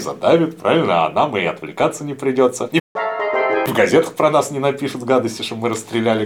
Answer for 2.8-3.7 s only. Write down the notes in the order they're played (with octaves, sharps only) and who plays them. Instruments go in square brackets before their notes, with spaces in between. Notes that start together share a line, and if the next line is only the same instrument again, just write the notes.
[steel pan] A4 C#5 E5 F5 A5 A#5
G#4 D#5 A#5 C6
G4 A4 C5 E5 G5 C6
E4 G#4 C5 G5 G#5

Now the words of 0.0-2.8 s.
задавит, правильно, а нам и отвлекаться не придется. И